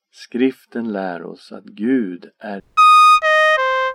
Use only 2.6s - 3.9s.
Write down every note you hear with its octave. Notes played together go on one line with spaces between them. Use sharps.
D#6
D#5
C5